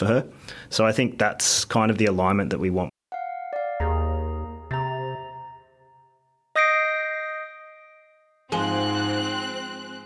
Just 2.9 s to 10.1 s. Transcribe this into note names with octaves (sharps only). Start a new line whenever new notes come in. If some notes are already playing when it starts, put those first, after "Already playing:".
F5 F#5
D5 F5
D#2 A#3 G#4 A#5
C3 A#5 A6
D#5 D#6 G6 A#6 C7 D7
G#2 F3 G#3 C4 G#5 F#6 G7